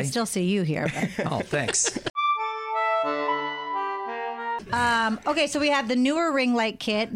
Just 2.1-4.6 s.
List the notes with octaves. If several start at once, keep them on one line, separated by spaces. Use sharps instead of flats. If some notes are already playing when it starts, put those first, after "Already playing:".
D6
A4
E5
D3
B5
G4
A#3
A#4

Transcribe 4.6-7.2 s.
Um, okay, so we have the Neewer ring light kit.